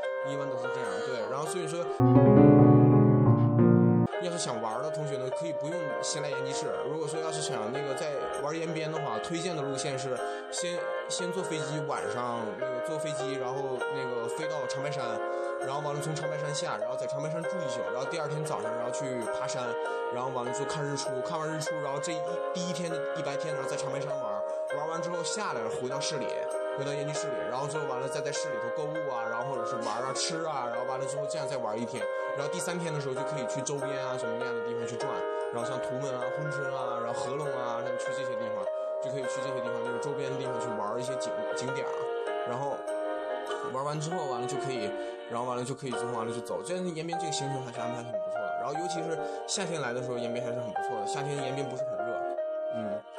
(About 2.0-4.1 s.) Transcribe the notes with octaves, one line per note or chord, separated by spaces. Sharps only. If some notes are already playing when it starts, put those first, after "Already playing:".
Already playing: B2 C4
C#3 C#4
G#3
D3 D4
B2
G#3
A#2
F3 A#3